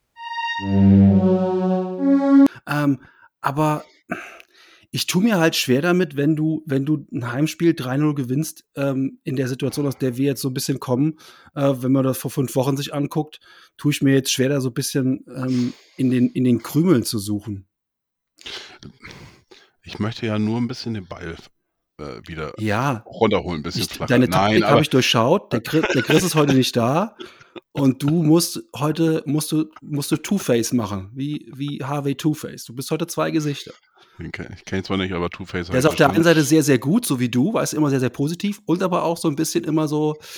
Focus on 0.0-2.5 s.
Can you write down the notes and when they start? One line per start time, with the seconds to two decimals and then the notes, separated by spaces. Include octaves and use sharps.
0.14 A#5
0.58 G2
1.04 F#3
1.97 C#4